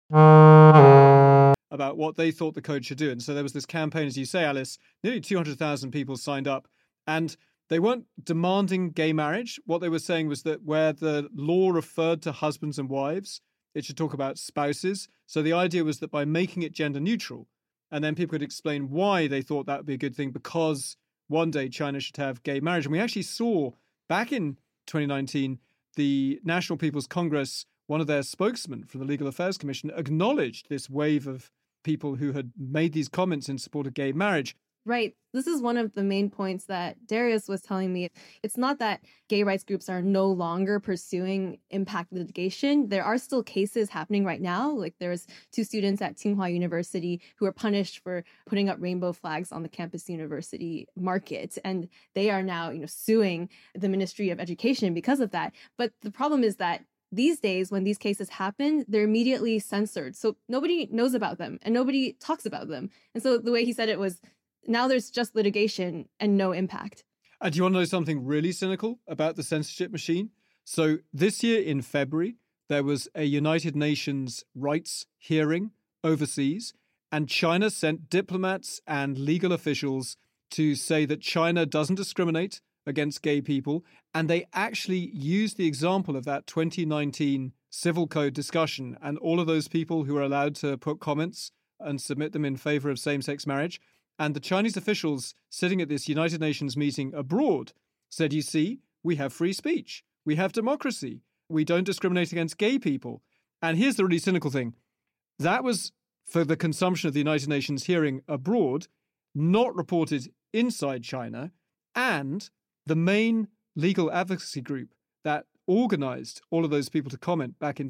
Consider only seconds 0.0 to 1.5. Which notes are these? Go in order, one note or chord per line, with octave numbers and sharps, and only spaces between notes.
D#3
D#3
C#3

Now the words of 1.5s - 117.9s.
about what they thought the code should do. And so there was this campaign, as you say, Alice, nearly 200,000 people signed up. And they weren't demanding gay marriage. What they were saying was that where the law referred to husbands and wives, it should talk about spouses. So the idea was that by making it gender neutral, and then people could explain why they thought that would be a good thing because one day China should have gay marriage. And we actually saw Back in 2019, the National People's Congress, one of their spokesmen from the Legal Affairs Commission, acknowledged this wave of people who had made these comments in support of gay marriage. Right. This is one of the main points that Darius was telling me. It's not that gay rights groups are no longer pursuing impact litigation. There are still cases happening right now. Like there's two students at Tsinghua University who are punished for putting up rainbow flags on the campus university market. And they are now, you know, suing the Ministry of Education because of that. But the problem is that these days when these cases happen they're immediately censored so nobody knows about them and nobody talks about them and so the way he said it was now there's just litigation and no impact. And do you want to know something really cynical about the censorship machine? So this year in February, there was a United Nations rights hearing overseas, and China sent diplomats and legal officials to say that China doesn't discriminate against gay people. And they actually used the example of that 2019 civil code discussion and all of those people who were allowed to put comments and submit them in favor of same sex marriage. And the Chinese officials sitting at this United Nations meeting abroad said, You see, we have free speech, we have democracy, we don't discriminate against gay people. And here's the really cynical thing that was for the consumption of the United Nations hearing abroad, not reported inside China. And the main legal advocacy group that organized all of those people to comment back in